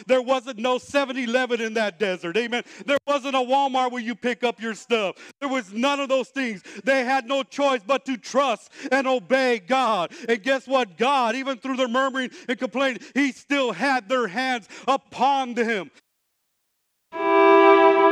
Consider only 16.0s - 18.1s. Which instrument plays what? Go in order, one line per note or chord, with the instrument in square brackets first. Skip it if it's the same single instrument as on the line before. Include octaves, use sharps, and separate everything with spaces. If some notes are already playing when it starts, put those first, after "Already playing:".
[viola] E4 G4